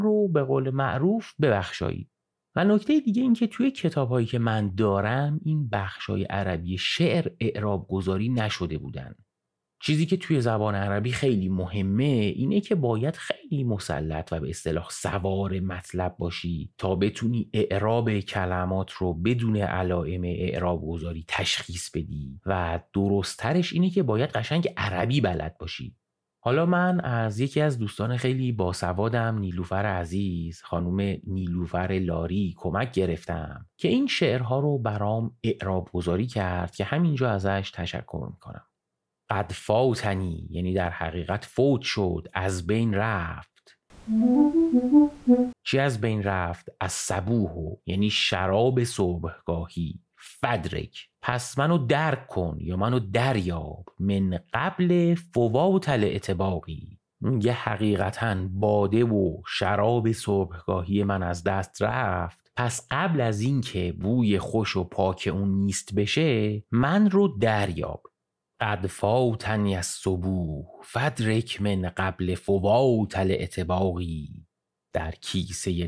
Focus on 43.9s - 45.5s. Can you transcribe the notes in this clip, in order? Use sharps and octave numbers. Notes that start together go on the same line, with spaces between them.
A3
B3
D4
E4
B3
D4
B3